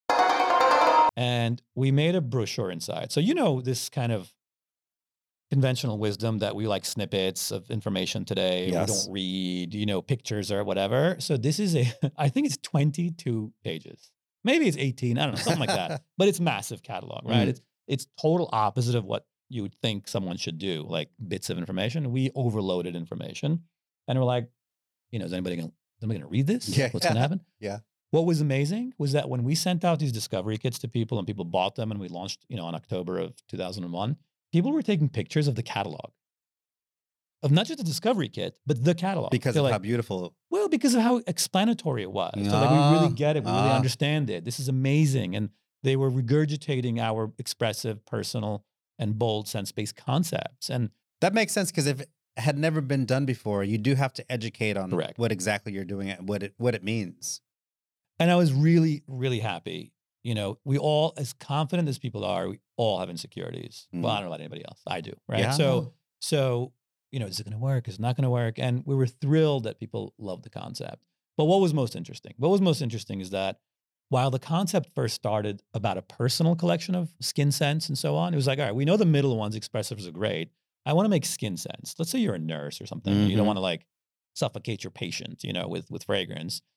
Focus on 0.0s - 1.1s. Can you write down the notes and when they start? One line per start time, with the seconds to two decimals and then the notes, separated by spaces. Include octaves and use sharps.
0.10 G#4
0.19 F#4
0.29 G4
0.40 F#4
0.50 F4
0.60 C4
0.71 D4
0.81 E4
0.87 D#4